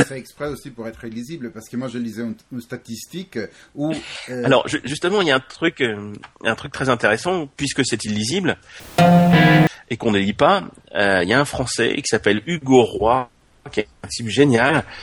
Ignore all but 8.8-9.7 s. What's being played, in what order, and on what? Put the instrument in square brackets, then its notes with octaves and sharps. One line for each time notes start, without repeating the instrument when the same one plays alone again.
[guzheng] F3 [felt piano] F5
[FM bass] D#3 [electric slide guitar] B3 E4